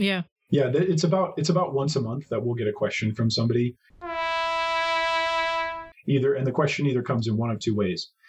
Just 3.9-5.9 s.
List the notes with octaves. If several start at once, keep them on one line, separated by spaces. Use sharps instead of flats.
E4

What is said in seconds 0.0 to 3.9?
Yeah. Yeah, it's about it's about once a month that we'll get a question from somebody